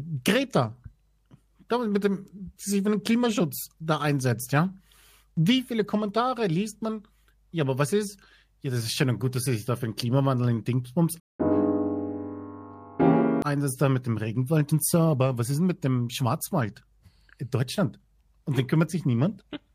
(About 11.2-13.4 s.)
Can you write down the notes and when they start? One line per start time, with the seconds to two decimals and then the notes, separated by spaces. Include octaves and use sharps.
11.39 G2 D#3 G#3 B3 D#4
12.99 C#3 E3 A#3 C#4 G4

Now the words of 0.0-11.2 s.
Greta. Mit dem, sich für den Klimaschutz da einsetzt, ja. Wie viele Kommentare liest man? Ja, aber was ist? Ja, das ist schön und gut, dass sie sich da für den Klimawandel in Dingsbums